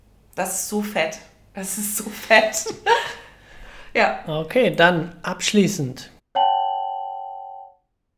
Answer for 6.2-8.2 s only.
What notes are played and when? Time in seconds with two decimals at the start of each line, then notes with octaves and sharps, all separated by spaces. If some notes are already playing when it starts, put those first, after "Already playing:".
6.35 C#5 F#5 G5 A5 F#7